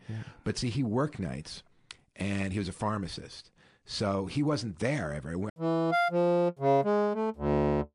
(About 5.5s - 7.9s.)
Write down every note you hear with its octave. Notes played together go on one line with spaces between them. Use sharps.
E3
F5
F3
C#3
G#3
A3
D2